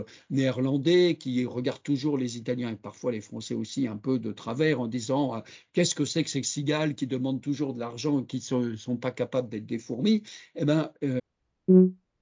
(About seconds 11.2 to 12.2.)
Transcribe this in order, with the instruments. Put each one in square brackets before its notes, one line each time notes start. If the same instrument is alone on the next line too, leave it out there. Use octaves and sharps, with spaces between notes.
[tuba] F#3